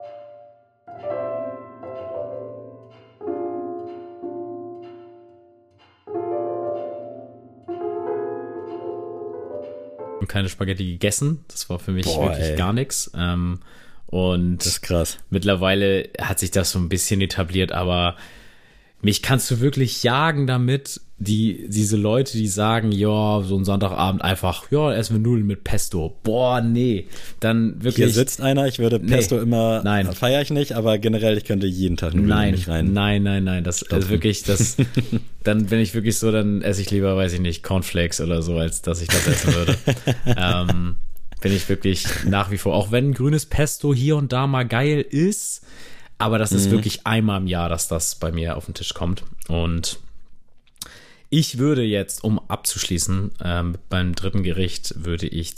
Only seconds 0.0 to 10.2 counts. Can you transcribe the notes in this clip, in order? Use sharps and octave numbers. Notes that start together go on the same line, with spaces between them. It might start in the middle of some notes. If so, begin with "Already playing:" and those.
Already playing: D5 F5
F5
E5
D5
C5 E5
C5 E5
C5 E5
C5
B4 D5
A4 C5
G#4
D4 F4
D4 F4
G#4
F4 A4
B4 D5
C5 E5
D5 F5
D5 F5
C5 E5
F4
G#4
A4
G#4 B4
F4 A4
F4 A4
C5
G#4 B4
G#4
A4
B4
C5
B4 D5
A4 C5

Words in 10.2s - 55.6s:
und keine Spaghetti gegessen. Das war für mich Boah, wirklich ey. gar nichts. Ähm, und das ist krass. Mittlerweile hat sich das so ein bisschen etabliert, aber mich kannst du wirklich jagen damit, die, diese Leute, die sagen, ja, so ein Sonntagabend einfach, ja, essen wir Nudeln mit Pesto. Boah, nee. Dann wirklich. Hier sitzt einer, ich würde Pesto nee, immer, nein. feiere ich nicht, aber generell, ich könnte jeden Tag Nudeln nein, nicht rein. Nein, nein, nein, das Stopfen. ist wirklich, das, dann bin ich wirklich so, dann esse ich lieber, weiß ich nicht, Cornflakes oder so, als dass ich das essen würde. ähm, bin ich wirklich nach wie vor, auch wenn grünes Pesto hier und da mal geil ist, aber das ist mhm. wirklich einmal im Jahr, dass das bei mir auf den Tisch kommt. Und ich würde jetzt, um abzuschließen, ähm, beim dritten Gericht würde ich